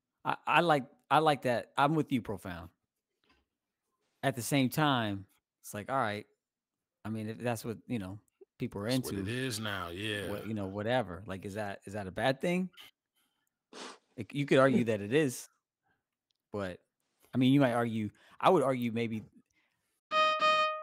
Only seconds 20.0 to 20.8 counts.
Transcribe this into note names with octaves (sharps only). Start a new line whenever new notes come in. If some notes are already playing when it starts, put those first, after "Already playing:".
D#5
D#5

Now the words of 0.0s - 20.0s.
I, I like I like that. I'm with you, profound. At the same time, it's like, all right. I mean, if that's what you know people are that's what into. it is now yeah what, you know, whatever. Like, is that is that a bad thing? It- you could argue that it is, but I mean, you might argue. I would argue maybe